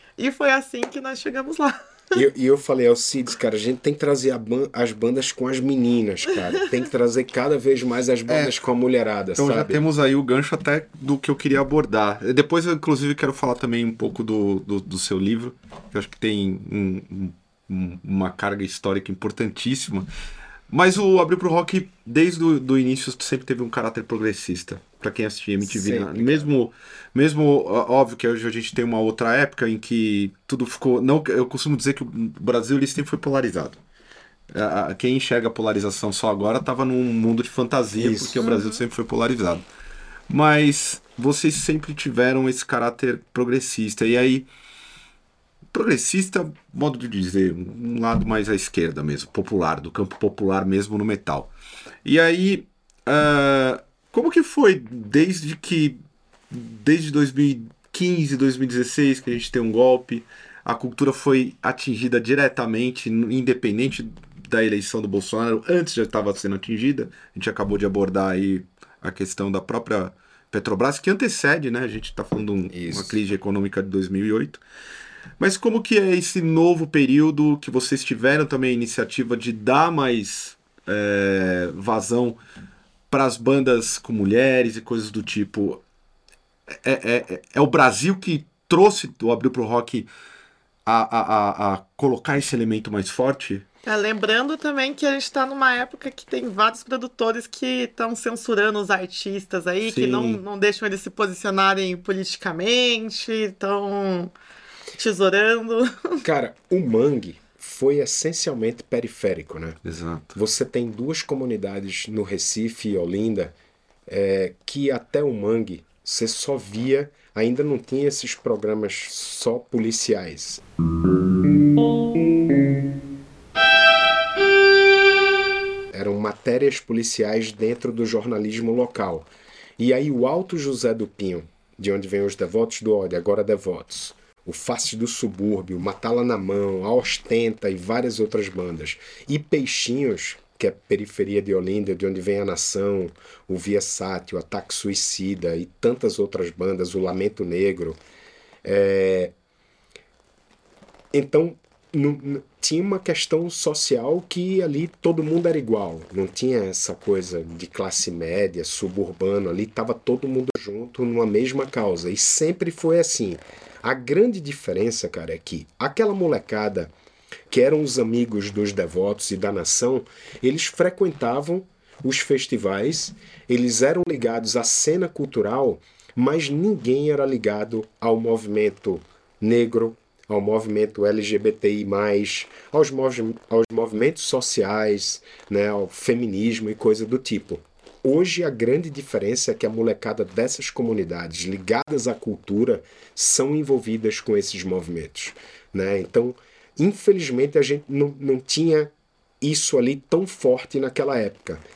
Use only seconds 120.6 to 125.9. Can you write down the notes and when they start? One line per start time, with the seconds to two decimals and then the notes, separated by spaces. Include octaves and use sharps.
120.79 E2
121.04 F#2
121.31 F#2
121.44 D3
121.77 A#3
122.15 E3
122.49 C#3
123.56 E5 G5
124.37 G4 D7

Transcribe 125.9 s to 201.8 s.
eram matérias policiais dentro do jornalismo local. E aí o Alto José do Pinho, de onde vem os Devotos do Ódio, agora Devotos, o Face do Subúrbio, Matala na Mão, a Ostenta e várias outras bandas. E Peixinhos, que é periferia de Olinda, de onde vem a Nação, o Via Sátio, Ataque Suicida e tantas outras bandas, o Lamento Negro. É, Então, não- tinha uma questão social que ali todo mundo era igual. Não tinha essa coisa de classe média, suburbano. Ali estava todo mundo junto numa mesma causa. E sempre foi assim. A grande diferença, cara, é que aquela molecada que eram os amigos dos devotos e da nação, eles frequentavam os festivais, eles eram ligados à cena cultural, mas ninguém era ligado ao movimento negro, ao movimento LGBTI, aos, movi aos movimentos sociais, né, ao feminismo e coisa do tipo. Hoje a grande diferença é que a molecada dessas comunidades ligadas à cultura são envolvidas com esses movimentos. Né? Então, infelizmente, a gente não, não tinha isso ali tão forte naquela época,